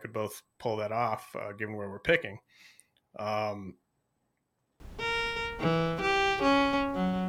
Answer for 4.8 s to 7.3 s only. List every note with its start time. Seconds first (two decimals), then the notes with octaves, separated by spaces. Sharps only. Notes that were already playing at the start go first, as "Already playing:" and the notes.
5.00 A#4
5.60 E3
6.01 G4
6.42 C#4
6.94 F#3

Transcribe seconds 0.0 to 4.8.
could both pull that off, uh, given where we're picking. Um,